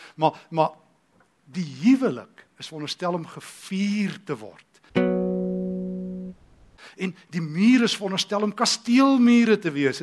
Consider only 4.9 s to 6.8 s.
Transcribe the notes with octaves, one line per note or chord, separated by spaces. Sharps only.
F#3 B3